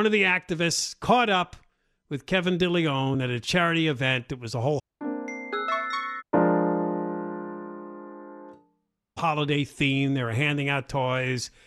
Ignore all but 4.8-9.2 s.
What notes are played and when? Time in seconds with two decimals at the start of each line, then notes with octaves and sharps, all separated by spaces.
5.01 A#3 C4 D4
5.28 C7
5.53 G#4 E6 F#6
5.68 E5 C#6 E6 A6 C7
5.90 C#6 A#6
6.33 F3 G#3 D4 A#4